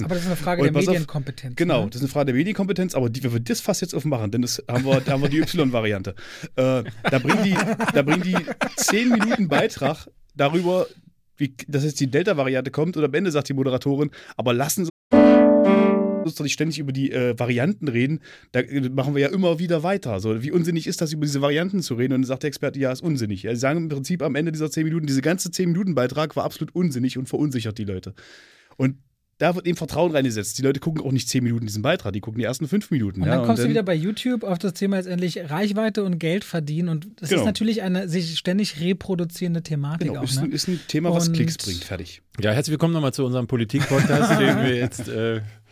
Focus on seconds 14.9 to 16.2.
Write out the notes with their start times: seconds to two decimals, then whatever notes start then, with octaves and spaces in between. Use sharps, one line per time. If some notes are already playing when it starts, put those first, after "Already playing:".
15.12 A3 B3 D4
15.65 G3 A3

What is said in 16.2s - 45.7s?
uns doch nicht ständig über die äh, Varianten reden, da äh, machen wir ja immer wieder weiter. So, wie unsinnig ist das, über diese Varianten zu reden? Und dann sagt der Experte, ja, ist unsinnig. Ja, Sie sagen im Prinzip am Ende dieser 10 Minuten, diese ganze 10 Minuten Beitrag war absolut unsinnig und verunsichert die Leute. Und da wird eben Vertrauen reingesetzt. Die Leute gucken auch nicht zehn Minuten diesen Beitrag, die gucken die ersten fünf Minuten. Und ja, dann kommst du wieder bei YouTube auf das Thema letztendlich Reichweite und Geld verdienen. Und das Genau. ist natürlich eine sich ständig reproduzierende Thematik Genau, auch. ist, Ne? ein, ist ein Thema, was Und- Klicks bringt. Fertig. Ja, herzlich willkommen nochmal zu unserem Politik-Podcast, den wir jetzt äh,